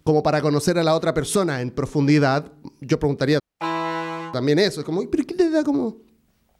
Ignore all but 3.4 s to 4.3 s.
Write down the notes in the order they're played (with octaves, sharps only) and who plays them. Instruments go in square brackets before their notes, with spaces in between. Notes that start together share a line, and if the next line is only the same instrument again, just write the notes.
[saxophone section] E3 [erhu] E4 [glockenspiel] G#5 B5 C6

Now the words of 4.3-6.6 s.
también eso, es como, ¿pero qué te da como